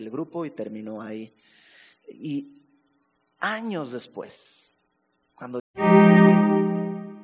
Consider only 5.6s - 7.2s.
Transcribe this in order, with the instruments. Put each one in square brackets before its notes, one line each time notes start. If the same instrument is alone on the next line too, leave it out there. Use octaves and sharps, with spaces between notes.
[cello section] F3 G#3 D#4 G4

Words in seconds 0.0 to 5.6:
el grupo y terminó ahí. Y años después, cuando